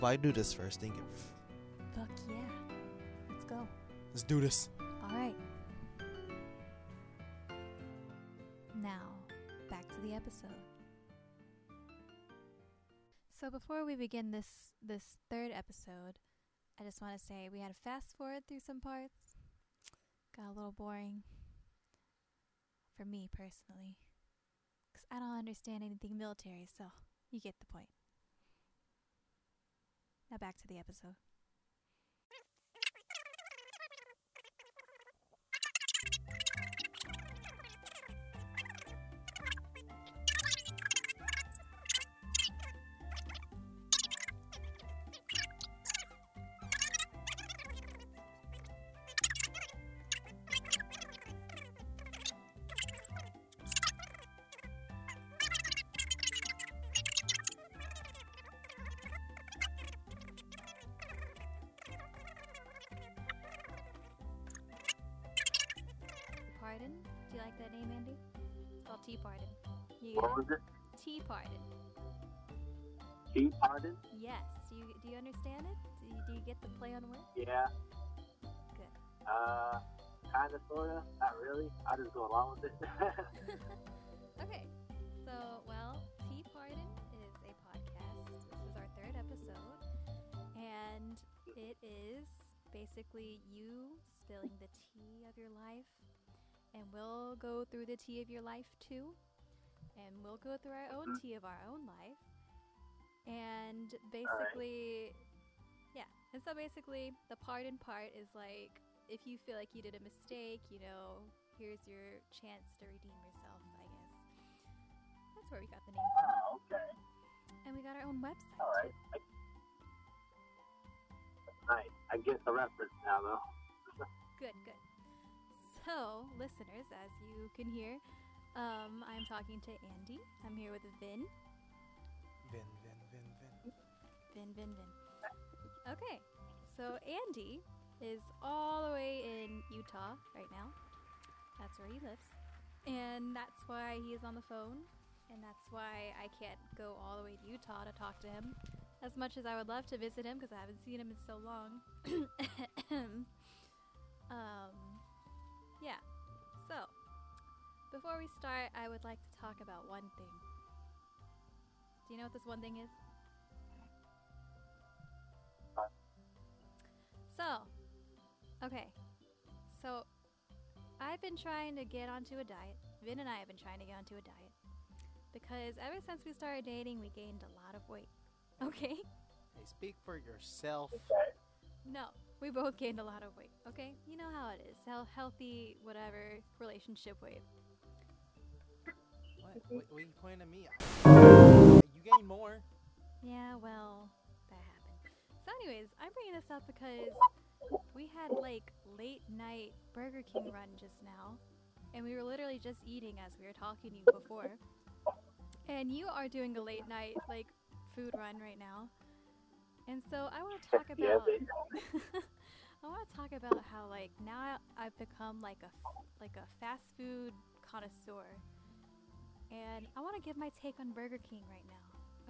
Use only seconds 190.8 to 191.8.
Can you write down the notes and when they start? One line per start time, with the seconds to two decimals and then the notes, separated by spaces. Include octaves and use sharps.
191.05 G#1 C#5
191.16 A#4
191.22 G2 G3 C5
191.39 C2
191.56 C3 D#3 G3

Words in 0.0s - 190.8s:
I do this first. Think it. Fuck yeah. Let's go. Let's do this. All right. Now, back to the episode. So before we begin this this third episode, I just want to say we had to fast forward through some parts. Got a little boring for me personally cuz I don't understand anything military, so you get the point. Now back to the episode. Tea Pardon. You What was it? Tea Pardon. Tea pardon? Yes. Do you do you understand it? Do you, do you get the play on words? Yeah. Good. Uh, kind of, sort of. Not really. I just go along with it. okay. So, well, Tea Pardon is a podcast. This is our third episode, and it is basically you spilling the tea of your life, and we'll go through the tea of your life too, and we'll go through our own Mhm. tea of our own life, and basically, yeah. And so basically, the pardon part is like if you feel like you did a mistake, you know, here's your chance to redeem yourself, I guess. That's where we got the name from. oh, okay. And we got our own website. All right. too. I. I get the reference now, though. Good, good. So, listeners, as you can hear, um, I'm talking to Andy. I'm here with Vin. Vin, Vin, Vin, Vin. Vin, Vin, Vin. Okay, so Andy is all the way in Utah right now. That's where he lives. And that's why he is on the phone. And that's why I can't go all the way to Utah to talk to him. As much as I would love to visit him because I haven't seen him in so long. um, yeah. So, before we start, I would like to talk about one thing. Do Do you know what this one thing is? So, okay. So, I've been trying to get onto a diet. Vin and I have been trying to get onto a diet. Because ever since we started dating, we gained a lot of weight. Okay? Hey, speak for yourself. No, we both gained a lot of weight. Okay? You know how it is. Hel- healthy, whatever, relationship weight. What? Mm-hmm. What, what are you pointing at me?